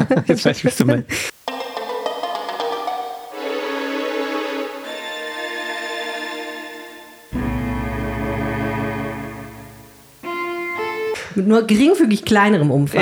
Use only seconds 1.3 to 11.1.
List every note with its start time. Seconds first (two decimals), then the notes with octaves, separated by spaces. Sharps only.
1.48 C4
1.60 C5
1.77 A3
1.89 B4
2.06 D#5
2.23 F4
2.35 G#3
2.49 F#3
2.60 D#3
2.72 G4
2.87 F#5
3.29 C#4 D#4 G#4 A4 B4 C#5
4.86 A#3 D#4 F4 A5 A6
7.33 B1 A2 C#3 B3
10.23 F4
10.76 A4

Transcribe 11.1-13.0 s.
Mit nur geringfügig kleinerem Umfang.